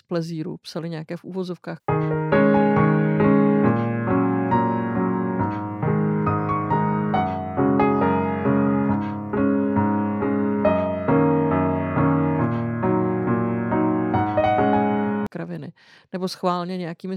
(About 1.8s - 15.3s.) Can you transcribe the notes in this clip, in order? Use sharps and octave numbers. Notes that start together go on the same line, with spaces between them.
D#3 G#4
A#4
G#3 C#4 C#5
G#5
D#3 C#6
G#3 C#4
A#2
F#3 C#4
A#2 A#5
F#3 C#4
G#2
D#3 G#3
G#2 D#6
C#6
D#3 G#3 A#5
F#2 F#5
C#3 G#3 C#4 F#4
G#4
F#2 A#4
C#3 G#3 C#4
G#2
G#3 C#4
G#2
G#3 C#4
F#2 D#5
D#3 A#3 C#4
F#2
D#3 A#3 C#4
A#2
F#3 D#4
A#2
F#3 D#4
G#2 F#5
D#5
F#5
G#3 C#4
G#5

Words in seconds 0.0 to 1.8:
z plezíru psali nějaké v úvozovkách